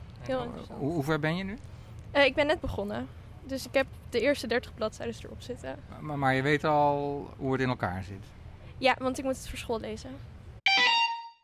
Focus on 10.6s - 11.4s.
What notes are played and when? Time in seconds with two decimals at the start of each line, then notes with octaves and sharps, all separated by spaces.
10.68 G5
10.77 B4
10.87 A#5